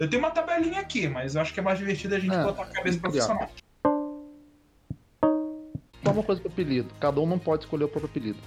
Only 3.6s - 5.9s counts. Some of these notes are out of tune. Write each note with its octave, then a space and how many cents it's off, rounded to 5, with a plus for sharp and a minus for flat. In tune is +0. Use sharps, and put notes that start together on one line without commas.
D4 +0 C5 +0
D#4 +0 C#5 +0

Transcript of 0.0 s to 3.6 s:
Eu tenho uma tabelinha aqui, mas eu acho que é mais divertido a gente É, botar a cabeça profissional.